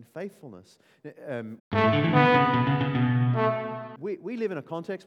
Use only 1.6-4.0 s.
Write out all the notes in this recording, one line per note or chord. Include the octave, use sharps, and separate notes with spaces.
G#2 A3
A2
D3
E3
D3 B3
C#3
B2
C#3
C#3
B2
A3